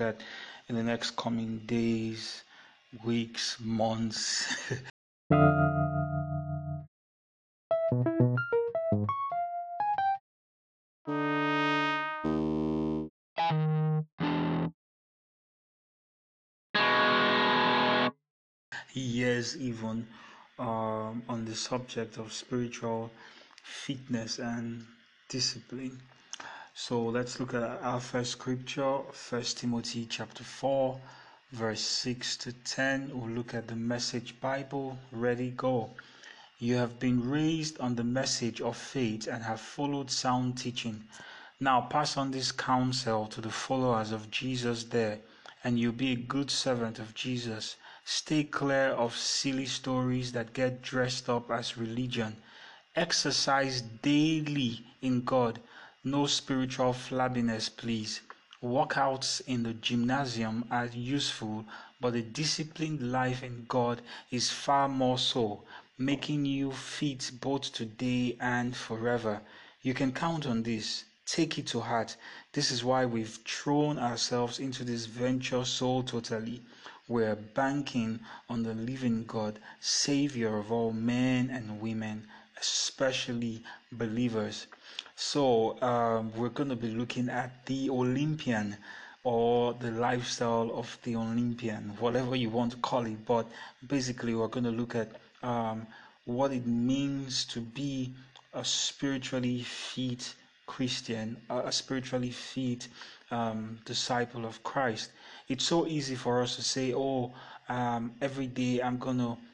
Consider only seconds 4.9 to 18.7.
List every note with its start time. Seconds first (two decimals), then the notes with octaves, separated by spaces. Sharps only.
5.30 F2 D3 E5 F5 D#6 F6
7.71 E5
7.92 B2
8.06 E4
8.20 B2
8.37 F6
8.53 A#4
8.75 E5
8.92 G#2
9.09 C#6
9.32 F5
9.80 G#5
9.98 G5
11.08 D3 D#4
12.24 D#2
13.38 E5 G#5
13.50 D#3
14.20 E2 D4
16.75 B2 G#3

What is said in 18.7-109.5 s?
years, even um, on the subject of spiritual fitness and discipline. So let's look at our first scripture, First Timothy chapter four verse 6 to 10. We'll look at the message Bible. Ready, go. You have been raised on the message of faith and have followed sound teaching. Now pass on this counsel to the followers of Jesus there, and you'll be a good servant of Jesus. Stay clear of silly stories that get dressed up as religion. Exercise daily in God. No spiritual flabbiness, please. Workouts in the gymnasium are useful, but a disciplined life in God is far more so, making you fit both today and forever. You can count on this. Take it to heart. This is why we've thrown ourselves into this venture so totally. We're banking on the living God, Savior of all men and women, especially believers. So um, we're going to be looking at the Olympian or the lifestyle of the Olympian, whatever you want to call it. But basically, we're going to look at um, what it means to be a spiritually fit Christian, a spiritually fit um, disciple of Christ. It's so easy for us to say, "Oh, um, every day I'm going to."